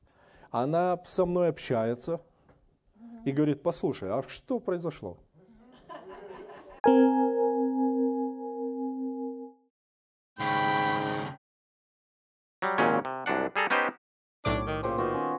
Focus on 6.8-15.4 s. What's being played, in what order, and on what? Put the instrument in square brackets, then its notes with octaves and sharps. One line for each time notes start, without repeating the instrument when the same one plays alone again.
[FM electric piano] C4 A#4 G#5
[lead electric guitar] D#2 C#3 [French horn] G#2 [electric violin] G5 [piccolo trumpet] B5
[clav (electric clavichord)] F#3 G3
G#1 D#2 A#2 C#3 F#3 C#4
C3
C2 F#2 D4 F#5
G3 G#4 A4 A#5
B3 C#4 D#4 G4 B4 C5
[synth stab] B1 A2 D6 [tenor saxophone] D4 [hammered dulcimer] C#5
[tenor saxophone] D#3
[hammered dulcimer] A#2 G4 C5 [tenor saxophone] C#3
[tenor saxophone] D#3 [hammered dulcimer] B3 F4 F#4
[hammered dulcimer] C#4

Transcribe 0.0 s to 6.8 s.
она со мной общается и говорит, послушай, а что произошло?